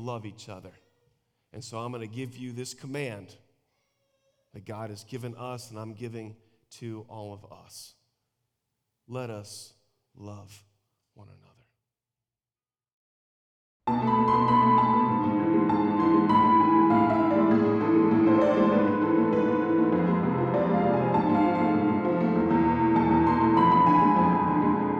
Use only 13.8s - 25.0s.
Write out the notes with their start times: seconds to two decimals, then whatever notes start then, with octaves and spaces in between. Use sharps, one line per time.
13.87 B2 A5
14.02 A3
14.07 B5
14.18 A3
14.28 C6
14.33 B2
14.48 B2 B5
14.63 A3
14.78 A3 A5
14.93 B2
15.09 G#2
15.24 G#2
15.39 E3
15.54 G#3
15.69 G#2 A5
15.85 G#2
15.99 E3 C6
16.14 G#3
16.29 A2 B5
16.45 A2
16.60 E3 G#5
16.75 G#3
16.90 A2 F5
17.05 A2 E5
17.20 E3
17.31 D5
17.36 G#3
17.51 A2 G#4
17.65 A2
17.81 E3 A4
17.96 G#3
18.11 A2 A4
18.26 A2 C5
18.38 C5
18.41 E3 D5
18.56 G#3 C5
18.72 G#2 B4
18.88 G#2
19.02 E3 A4
19.17 A3
19.32 G#2 B4
19.48 G#2
19.63 E3
19.78 A3
19.92 F2
20.08 G#3
20.23 C3
20.38 F3
20.54 F2 D5
20.69 G#3
20.74 F5
20.84 C3
20.94 G#5
20.99 F3
21.14 G#2 A5
21.29 G#2
21.35 F5
21.44 F3
21.55 A3 F5
21.75 G#2
21.90 G#2
22.05 F3
22.20 A3
22.36 E2
22.51 E2
22.66 B2
22.81 A3
22.96 E2 A5
23.11 E2
23.27 B2 C6
23.41 A3
23.57 F2 B5
23.71 F2 B5
23.86 D3 G#5
24.01 G#3
24.16 F2
24.32 F2
24.48 D3
24.62 G#3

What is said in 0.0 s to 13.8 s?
love each other. And so I'm going to give you this command that God has given us, and I'm giving to all of us. Let us love one another.